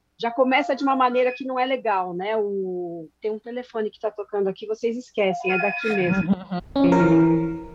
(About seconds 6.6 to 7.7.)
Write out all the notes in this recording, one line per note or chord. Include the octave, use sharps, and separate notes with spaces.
C#4
F3
A#4
E3